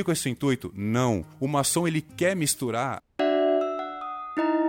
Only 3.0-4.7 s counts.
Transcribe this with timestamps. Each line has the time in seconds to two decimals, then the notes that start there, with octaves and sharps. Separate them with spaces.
3.19 D4 F#4 D5 E5 F#5
3.61 E6
3.79 F#5
4.01 D#6
4.37 D#4 E4 D#5 A#5